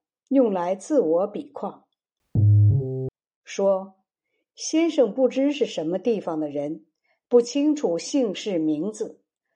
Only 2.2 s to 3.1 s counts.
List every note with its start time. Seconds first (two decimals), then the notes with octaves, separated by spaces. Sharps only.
2.35 G#2
2.70 C#3
2.79 C3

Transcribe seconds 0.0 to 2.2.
用来自我比况，